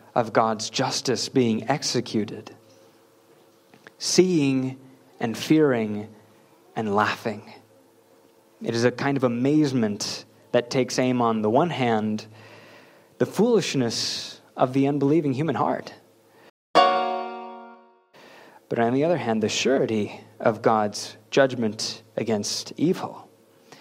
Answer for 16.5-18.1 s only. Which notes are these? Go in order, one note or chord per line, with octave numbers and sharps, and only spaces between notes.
A#3 F#4 C#5 F5 F#5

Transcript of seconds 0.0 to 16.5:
of God's justice being executed. Seeing and fearing and laughing. It is a kind of amazement that takes aim on the one hand, the foolishness of the unbelieving human heart,